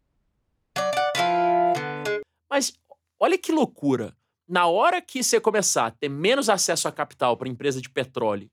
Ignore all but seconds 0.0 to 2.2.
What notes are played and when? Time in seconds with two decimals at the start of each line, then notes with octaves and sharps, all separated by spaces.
0.76 F#3 D5
0.93 D5 F#5
1.15 F3 E4 F4 B4
1.75 D3 B3
2.05 G#3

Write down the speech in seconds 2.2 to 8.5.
mas olha que loucura na hora que você começar a ter menos acesso a capital para empresa de petróleo